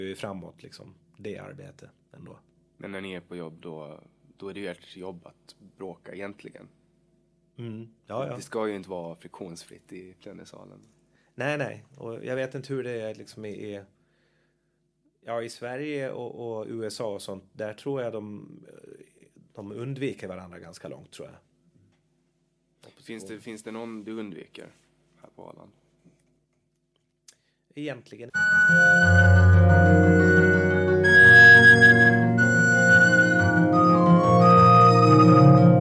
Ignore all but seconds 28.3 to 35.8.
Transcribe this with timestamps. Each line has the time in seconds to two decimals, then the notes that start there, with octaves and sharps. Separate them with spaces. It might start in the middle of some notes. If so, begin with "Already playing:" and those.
28.34 G#3 F#6
28.52 G#3
28.68 F3
28.85 F3
29.01 F#2
29.19 F#2
29.36 F#2
29.53 F3
29.69 D#3 F#6
29.86 F#3
30.03 F#3
30.19 F#4
30.37 F#3
30.53 F#4
30.70 C#4
30.87 F#4
31.03 A#3 G#6
31.21 A#2
31.37 A#3
31.54 A#3
31.71 F#3
31.88 F4
32.05 F#3
32.22 F#3
32.38 C4 F#6
32.54 F3
32.72 C4
32.89 G#2
33.05 C4
33.22 F4
33.39 G#2
33.56 F3
33.72 F3 D#6
33.89 G#3
33.95 C6
34.06 F3
34.18 C#6
34.23 A#2
34.39 G#3 D#6
34.57 A#2
34.73 F3
34.90 D#4
35.07 C#3
35.24 F3
35.40 C#3
35.57 F3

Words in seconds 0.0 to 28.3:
ju framåt liksom, det arbetet ändå. Men när ni är på jobb då, då är det ju ert jobb att bråka egentligen. Mm. Ja, ja. Det ska ju inte vara friktionsfritt i plenisalen. Nej, nej, och jag vet inte hur det är liksom i, ja, i Sverige och, och, USA och sånt. Där tror jag de, de undviker varandra ganska långt tror jag. Finns det, finns det någon du undviker här på Arlanda? Egentligen